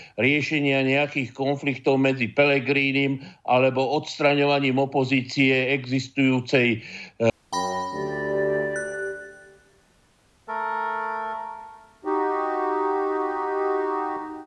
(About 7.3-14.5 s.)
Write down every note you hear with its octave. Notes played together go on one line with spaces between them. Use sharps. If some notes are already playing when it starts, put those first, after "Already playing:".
F#2 G5 B5 A#6
D2 G4 D5
F#6
A3 A4 A#4
D#4 F#4 G4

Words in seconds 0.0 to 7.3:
riešenia nejakých konfliktov medzi Pelegrínim alebo odstraňovaním opozície existujúcej e,